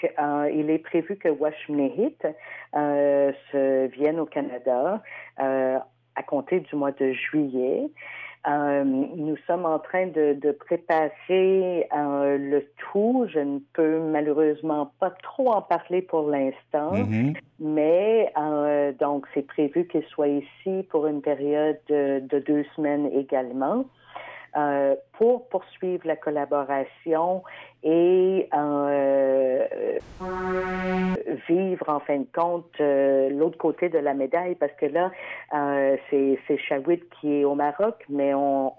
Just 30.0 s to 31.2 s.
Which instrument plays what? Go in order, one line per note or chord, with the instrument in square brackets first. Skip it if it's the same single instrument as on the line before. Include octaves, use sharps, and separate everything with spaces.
[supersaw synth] F#3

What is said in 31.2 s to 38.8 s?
vivre en fin de compte euh, l'autre côté de la médaille parce que là euh, c'est c'est Shawit qui est au Maroc mais on,